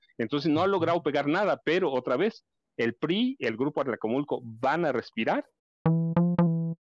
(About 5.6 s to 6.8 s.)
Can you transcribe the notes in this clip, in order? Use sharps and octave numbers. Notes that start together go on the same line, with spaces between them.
E3
F3
F3
E3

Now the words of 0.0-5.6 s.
Entonces no ha logrado pegar nada, pero otra vez, el PRI, el grupo Atlacomulco van a respirar